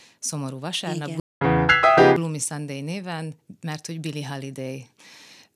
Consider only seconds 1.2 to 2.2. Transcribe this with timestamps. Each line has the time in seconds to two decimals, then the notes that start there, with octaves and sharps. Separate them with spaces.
1.41 E2 C#3
1.69 E6 F#6 G#6 B6 C7 F7
1.83 E5 G5 D#6 E6
1.97 C#3 F3 B3 D#4 G4 G#4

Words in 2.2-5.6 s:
Gloomy Sunday néven, mert hogy Billy Holiday